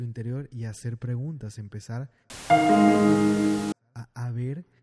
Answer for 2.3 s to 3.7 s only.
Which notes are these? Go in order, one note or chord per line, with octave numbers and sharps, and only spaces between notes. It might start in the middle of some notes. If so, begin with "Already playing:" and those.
D#3 F5
G#3
G#3
D#3